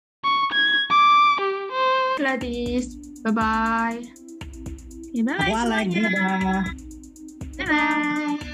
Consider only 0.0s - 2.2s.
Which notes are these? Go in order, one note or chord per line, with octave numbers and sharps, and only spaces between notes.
C#6
G#6
D6
G4
C5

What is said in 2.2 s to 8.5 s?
Gladys bye bye Ya, bye-bye semuanya. Bye-bye.